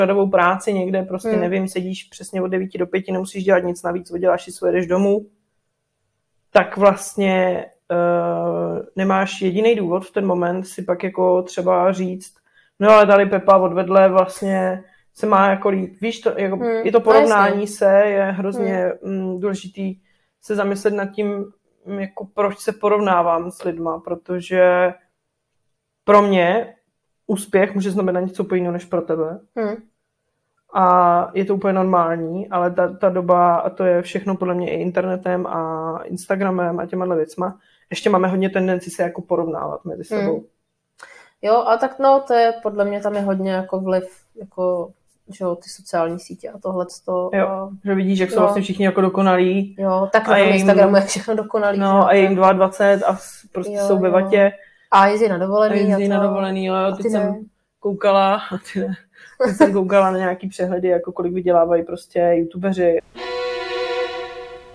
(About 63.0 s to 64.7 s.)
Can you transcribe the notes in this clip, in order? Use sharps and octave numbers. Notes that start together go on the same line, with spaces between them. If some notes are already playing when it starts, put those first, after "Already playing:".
F4 F#4 B4